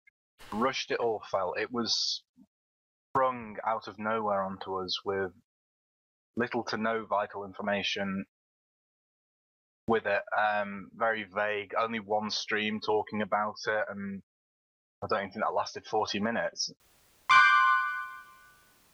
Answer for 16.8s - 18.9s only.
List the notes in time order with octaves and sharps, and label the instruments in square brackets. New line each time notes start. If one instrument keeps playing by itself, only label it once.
[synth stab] C6 D6 F#6 G6